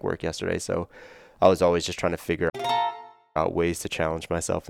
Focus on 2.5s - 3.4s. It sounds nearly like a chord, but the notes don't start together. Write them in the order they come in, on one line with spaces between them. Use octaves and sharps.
G4 F4 A#5 A4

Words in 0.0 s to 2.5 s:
work yesterday. So I was always just trying to figure